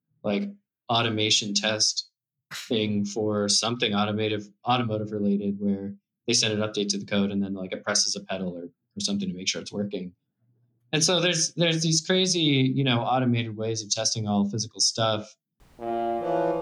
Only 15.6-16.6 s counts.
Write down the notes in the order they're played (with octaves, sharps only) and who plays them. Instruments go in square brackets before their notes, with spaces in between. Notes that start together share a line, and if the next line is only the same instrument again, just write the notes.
[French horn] A#2
[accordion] E3 F3 [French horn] C#5